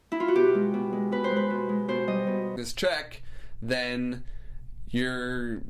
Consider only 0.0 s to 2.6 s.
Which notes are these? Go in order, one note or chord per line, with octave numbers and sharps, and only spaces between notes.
E4
F4
F#4
B2 G4
G#3
B2
G#3
B2 B4
C5
G#3
B4
B2
G#3
B2 C5
G3 D#5
B2